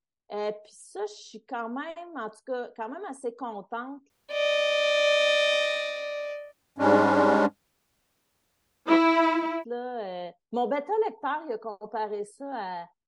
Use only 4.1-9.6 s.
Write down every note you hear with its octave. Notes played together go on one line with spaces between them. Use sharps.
D5 D#5
G#2 G3 G#3 C#4 D4
E4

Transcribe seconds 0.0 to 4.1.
Euh, puis ça, je suis quand même, en tout cas, quand même assez contente.